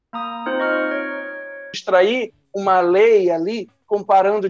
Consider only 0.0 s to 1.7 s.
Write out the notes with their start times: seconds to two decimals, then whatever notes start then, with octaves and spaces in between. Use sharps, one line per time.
0.13 A#3 A#5 D#6
0.46 C4 D#4 F4 C5
0.60 D#5 C#6 F6 C#7
0.91 C#5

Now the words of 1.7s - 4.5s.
extrair uma lei ali comparando